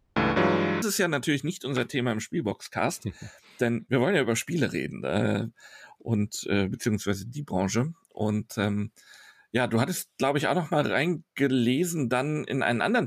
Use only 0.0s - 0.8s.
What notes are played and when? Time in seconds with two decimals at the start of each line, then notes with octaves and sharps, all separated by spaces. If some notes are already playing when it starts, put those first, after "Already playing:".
0.16 C#2 G2 E3 A3
0.36 G2 E3 F#3 G#3 F4